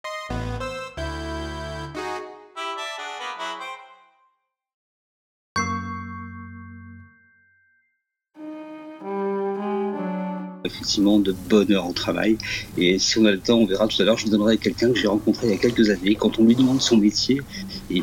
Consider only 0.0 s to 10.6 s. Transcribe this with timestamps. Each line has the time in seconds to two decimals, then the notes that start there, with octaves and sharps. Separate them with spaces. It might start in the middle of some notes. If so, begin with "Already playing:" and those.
0.04 D#5 C6
0.29 A1 B3
0.60 C5 E6
0.97 D2 E4 G6
1.95 D#4 F#4 G#4
2.57 E4 G4 E6
2.77 D5 E5 A5
2.98 D4 F#4 G#4
3.19 A#3 B3 F#5
3.37 F#3 E4 G#4
3.60 C5 G5
5.56 F#2 A#3 C#6 E6 G6 C7
8.38 D#4
9.03 G3
9.58 G#3 G4
9.93 F#3 D4